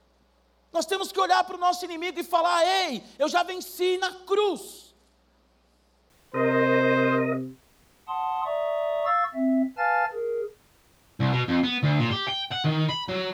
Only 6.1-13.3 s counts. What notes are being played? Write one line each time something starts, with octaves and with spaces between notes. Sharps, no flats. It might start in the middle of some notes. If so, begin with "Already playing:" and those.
C3 A#4 C5 D#5
F#5 A5 C6 D#6
D5 E5 A#5 C#6 D#6
F5 C#6 E6 A6
C4 E5
B4 F5 G#5 A5 F6 A6
G#4 A#4
C2
B2
F2
B3
D2
A#2
G4
G5
F#5
D#3
B5
F#3